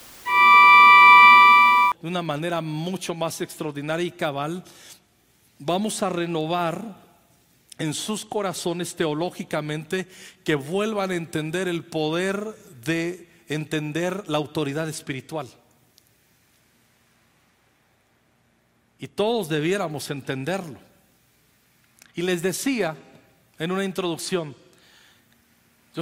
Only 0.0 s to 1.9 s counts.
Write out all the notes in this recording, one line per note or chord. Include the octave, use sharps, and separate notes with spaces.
B5 D6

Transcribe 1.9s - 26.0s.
de una manera mucho más extraordinaria y cabal, vamos a renovar en sus corazones teológicamente que vuelvan a entender el poder de entender la autoridad espiritual. Y todos debiéramos entenderlo. Y les decía en una introducción, yo